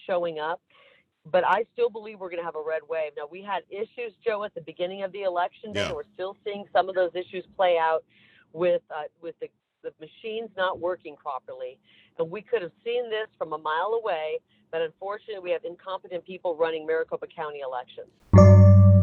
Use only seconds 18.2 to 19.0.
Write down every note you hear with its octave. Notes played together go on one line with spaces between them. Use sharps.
G2 F#3 D5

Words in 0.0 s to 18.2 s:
showing up. But I still believe we're going to have a red wave. Now we had issues, Joe, at the beginning of the election day. Yeah. We're still seeing some of those issues play out with uh, with the the machines not working properly. And we could have seen this from a mile away but unfortunately, we have incompetent people running Maricopa County elections.